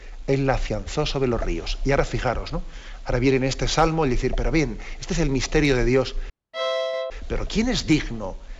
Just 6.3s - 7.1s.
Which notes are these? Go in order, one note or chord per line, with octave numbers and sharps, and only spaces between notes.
C5 E5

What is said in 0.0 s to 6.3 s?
Él la afianzó sobre los ríos. Y ahora fijaros, ¿no? Ahora viene en este salmo el decir, pero bien, este es el misterio de Dios,